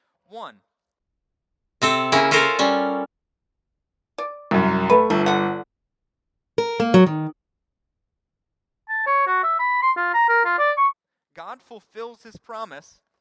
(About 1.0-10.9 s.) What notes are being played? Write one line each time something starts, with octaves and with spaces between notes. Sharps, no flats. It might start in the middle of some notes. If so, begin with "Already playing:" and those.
C3 C4 A4
C#3 A#3 C#4 E4
C#4 F4 A4 A#4 C5
G3 C#4
D5
C2 F#2
A3 B4
G1 A3
D3 F#5
A#4
A#3
F#3
D#3
A5
C#5
F#4
E5
B5
C6
F4
A#5
A#4
F4
D5
C#6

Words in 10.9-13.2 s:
God fulfills his promise